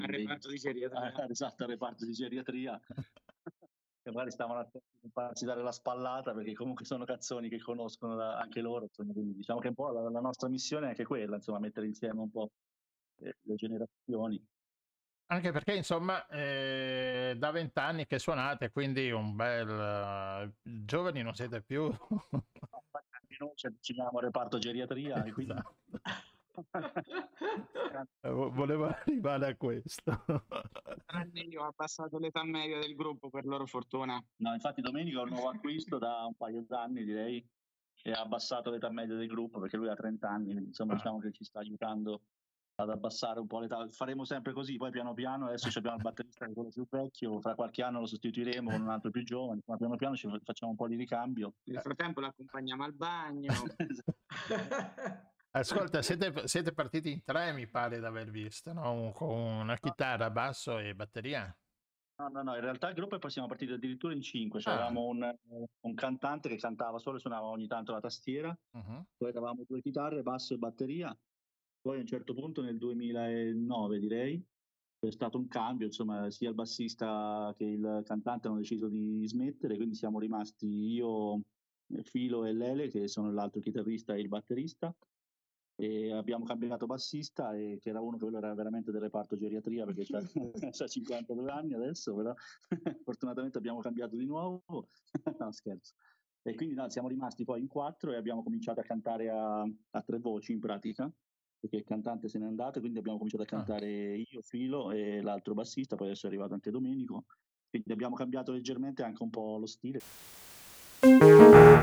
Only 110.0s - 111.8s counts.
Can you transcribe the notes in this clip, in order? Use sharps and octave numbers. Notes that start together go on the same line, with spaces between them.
C4 C5
D#3 G#4
A3 A#3 D#4
A#1 D#2 D#3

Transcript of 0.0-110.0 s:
Al dei- reparto di geriatria. Esatto, al reparto di geriatria. che magari stavano a farsi dare la spallata perché comunque sono canzoni che conoscono da- anche loro. insomma, quindi diciamo che un po' la, la nostra missione è anche quella, insomma, mettere insieme un po' eh, le generazioni. Anche perché, insomma, eh, da vent'anni che suonate, quindi un bel... eh, giovani non siete più. Noi ci avviciniamo al reparto geriatria e quindi... Eh, vo- Volevo arrivare a questo. Tranne io ho abbassato l'età media del gruppo per loro fortuna. No, infatti Domenico è un nuovo acquisto da un paio d'anni, direi, e ha abbassato l'età media del gruppo perché lui ha 30 anni, insomma diciamo che ci sta aiutando ad abbassare un po' l'età. Faremo sempre così, poi piano piano, adesso ci abbiamo il batterista che è quello più vecchio, fra qualche anno lo sostituiremo con un altro più giovane, ma piano piano ci facciamo un po' di ricambio. Nel frattempo l'accompagniamo al bagno. Ascolta, siete, siete partiti in tre, mi pare di aver visto, no? Con una chitarra, basso e batteria. No, no, no, in realtà il gruppo è poi siamo partiti addirittura in cinque, cioè Ah. avevamo un, un cantante che cantava solo e suonava ogni tanto la tastiera, Mhm. poi eravamo due chitarre, basso e batteria, poi a un certo punto nel 2009 direi c'è stato un cambio, insomma sia il bassista che il cantante hanno deciso di smettere, quindi siamo rimasti io, Filo e Lele che sono l'altro chitarrista e il batterista e abbiamo cambiato bassista e che era uno che era veramente del reparto geriatria perché c'ha 52 anni adesso però fortunatamente abbiamo cambiato di nuovo. No scherzo. E quindi no, siamo rimasti poi in quattro e abbiamo cominciato a cantare a, a tre voci in pratica perché il cantante se n'è andato quindi abbiamo cominciato a cantare io, Filo e l'altro bassista poi adesso è arrivato anche Domenico. Quindi abbiamo cambiato leggermente anche un po' lo stile